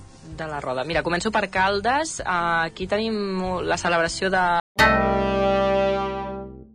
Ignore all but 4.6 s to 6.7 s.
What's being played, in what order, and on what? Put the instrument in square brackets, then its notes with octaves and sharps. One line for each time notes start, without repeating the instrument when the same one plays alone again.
[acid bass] C2 [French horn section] G3 [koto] A3 D#5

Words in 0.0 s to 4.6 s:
de la roda. Mira, començo per Caldes. Uh, aquí tenim la celebració de